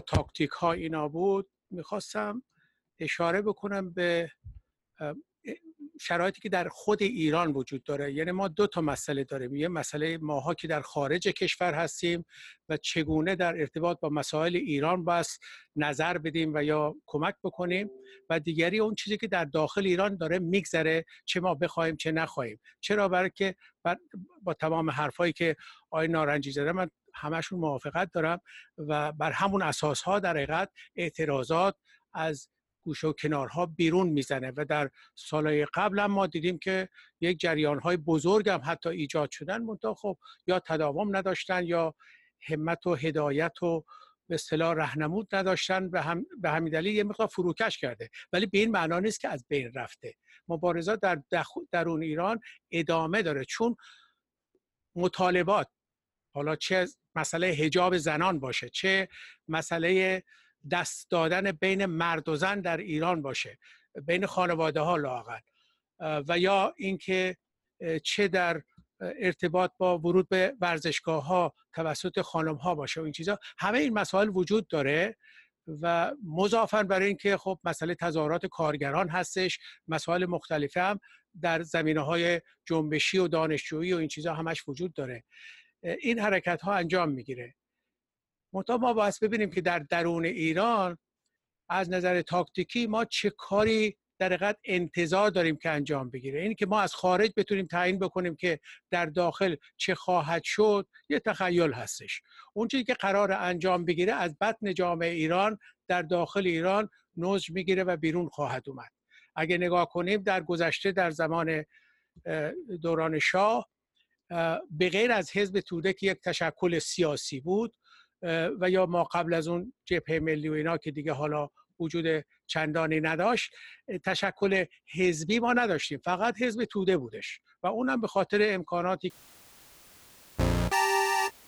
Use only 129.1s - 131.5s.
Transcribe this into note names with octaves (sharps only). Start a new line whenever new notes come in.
A#1 F2
G4 A5 A#5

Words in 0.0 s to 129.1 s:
تاکتیک ها اینا بود می‌خواستم اشاره بکنم به شرایطی که در خود ایران وجود داره. یعنی ما دو تا مسئله داریم. یه مسئله ماها که در خارج کشور هستیم و چگونه در ارتباط با مسائل ایران بس نظر بدیم و یا کمک بکنیم و دیگری اون چیزی که در داخل ایران داره میگذره چه ما بخوایم چه نخواهیم. چرا؟ برای که با تمام حرفایی که آقای نارنجی زده من همشون موافقت دارم و بر همون اساس ها در حقیقت اعتراضات از گوشه و کنارها بیرون می‌زنه و در سالهای قبل هم ما دیدیم که یک جریان های بزرگ هم حتی ایجاد شدن منتها خب یا تداوم نداشتن یا همت و هدایت و به اصطلاح رهنمود نداشتن به, هم، به همین دلیل یه مقدار فروکش کرده. ولی به این معنا نیست که از بین رفته. مبارزات در درون ایران ادامه داره. چون مطالبات حالا چه مسئله هجاب زنان باشه چه مسئله دست دادن بین مرد و زن در ایران باشه بین خانواده ها لاقل و یا اینکه چه در ارتباط با ورود به ورزشگاه ها توسط خانم ها باشه و این چیزا. همه این مسائل وجود داره و مضافن برای اینکه خب مسئله تظاهرات کارگران هستش مسائل مختلفه هم در زمینه های جنبشی و دانشجویی و این چیزا همش وجود داره. این حرکت ها انجام می‌گیره. منتها ما باید ببینیم که در درون ایران از نظر تاکتیکی ما چه کاری در حقیقت انتظار داریم که انجام بگیره. این که ما از خارج بتونیم تعیین بکنیم که در داخل چه خواهد شد یه تخیل هستش. اون چیزی که قرار انجام بگیره از بطن جامعه ایران در داخل ایران نوز می‌گیره و بیرون خواهد اومد. اگه نگاه کنیم در گذشته در زمان دوران شاه به غیر از حزب توده که یک تشکل سیاسی بود. و یا ما قبل از اون جبهه ملی و اینا که دیگه حالا وجود چندانی نداشت تشکل حزبی ما نداشتیم. فقط حزب توده بودش. و اونم به خاطر امکاناتی